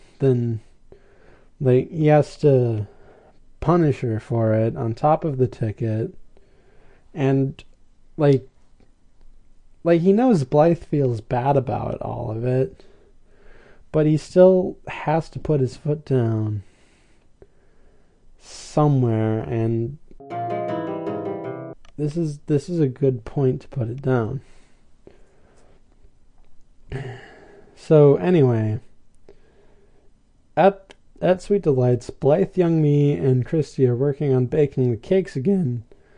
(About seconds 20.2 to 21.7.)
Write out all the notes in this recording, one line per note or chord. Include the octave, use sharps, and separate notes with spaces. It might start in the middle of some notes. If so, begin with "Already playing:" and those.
Already playing: C#3
A#2 F3 F4
F3 G#3
G#2 E3 E4
G3
G#2 C#3 C#4
G3
C3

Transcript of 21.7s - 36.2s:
this is this is a good point to put it down. So anyway, at at Sweet Delights, Blythe, Youngmee and Christie are working on baking the cakes again,